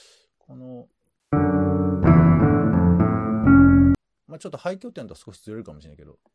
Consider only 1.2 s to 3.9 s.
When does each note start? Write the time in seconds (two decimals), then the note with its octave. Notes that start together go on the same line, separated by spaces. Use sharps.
1.33 F#2 D3
2.03 F#1 E2 B2 E3
2.40 A2 D3
2.73 F2
3.00 A2
3.44 F1 C#4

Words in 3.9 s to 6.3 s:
まあちょっと廃墟点とは少しずれるかもしれないけど、